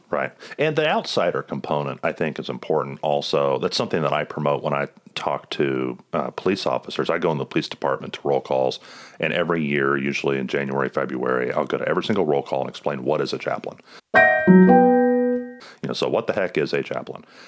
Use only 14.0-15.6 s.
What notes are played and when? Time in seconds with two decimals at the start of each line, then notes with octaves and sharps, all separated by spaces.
14.14 D#5 E5 F#5 G6 A#6 D7
14.47 F#3
14.67 B3 G5